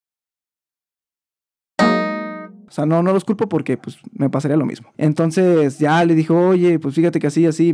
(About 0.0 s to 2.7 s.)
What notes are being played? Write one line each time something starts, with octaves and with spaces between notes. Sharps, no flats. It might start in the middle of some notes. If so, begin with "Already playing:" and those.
F#3 G#3 A#3 D#4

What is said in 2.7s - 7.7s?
O sea, no, no los culpo porque pues me pasaría lo mismo. Entonces ya le dijo, oye, pues fíjate que así, así.